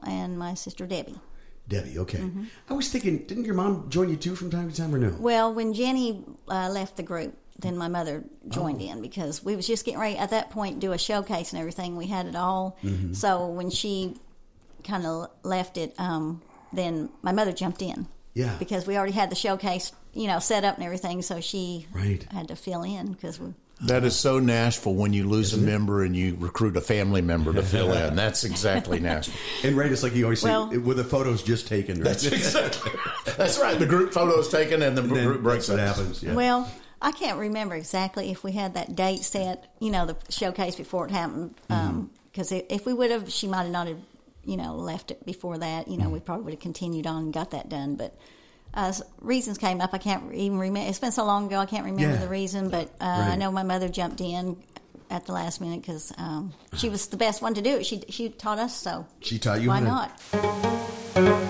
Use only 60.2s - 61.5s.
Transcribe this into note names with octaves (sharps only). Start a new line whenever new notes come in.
G#3
G#3
A#3
F#3
G#3